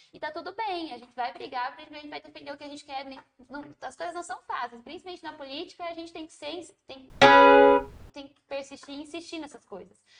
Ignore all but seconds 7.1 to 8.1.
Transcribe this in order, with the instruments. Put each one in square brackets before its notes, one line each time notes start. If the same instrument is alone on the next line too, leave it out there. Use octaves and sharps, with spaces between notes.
[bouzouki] C#4 G#4 B4